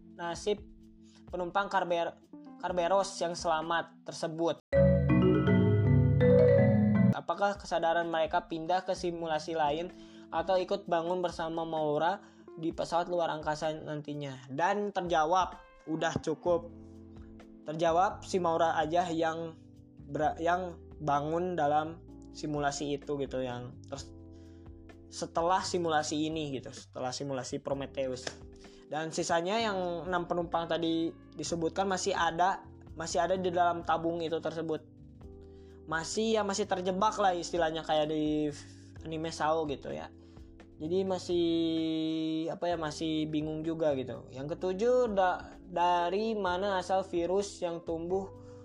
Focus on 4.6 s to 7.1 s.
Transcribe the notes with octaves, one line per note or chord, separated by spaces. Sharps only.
D#2 C#3 F#3 C#5
B2 F#3 B3 D#4
F#4
G#4
G#2 F#3 B3 G#4
D#2 C#3 B3
G#2 F#3 B3 B4
C#5
D#5
C#5
B2 G#3 B3
B2 F#3 B3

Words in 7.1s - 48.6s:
Apakah kesadaran mereka pindah ke simulasi lain atau ikut bangun bersama Maura di pesawat luar angkasa nantinya? Dan terjawab, udah cukup. Terjawab si Maura aja yang yang bangun dalam simulasi itu gitu yang terus setelah simulasi ini gitu setelah simulasi Prometheus dan sisanya yang enam penumpang tadi disebutkan masih ada masih ada di dalam tabung itu tersebut masih ya masih terjebak lah istilahnya kayak di anime Sao gitu ya. Jadi masih apa ya masih bingung juga gitu. Yang ketujuh da dari mana asal virus yang tumbuh